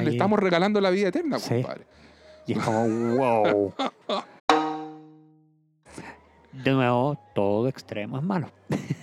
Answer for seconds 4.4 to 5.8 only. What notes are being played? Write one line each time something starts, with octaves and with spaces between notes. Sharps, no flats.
D#3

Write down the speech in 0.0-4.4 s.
le estamos regalando la vida eterna, compadre. Y es como, wow.